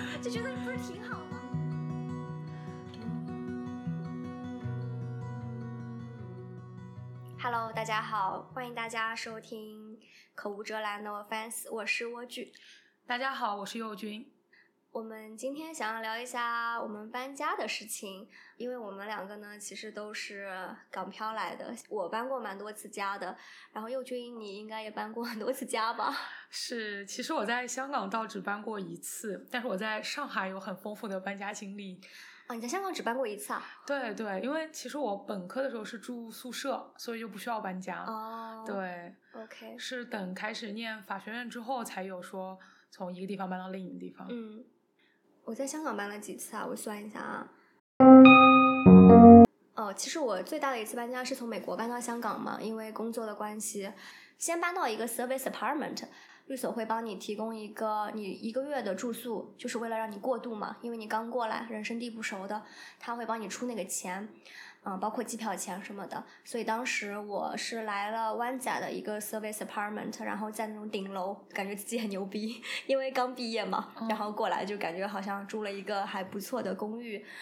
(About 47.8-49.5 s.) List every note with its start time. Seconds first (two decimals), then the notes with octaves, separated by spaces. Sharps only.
48.00 C4
48.25 D#6
48.86 F#2
49.09 A#3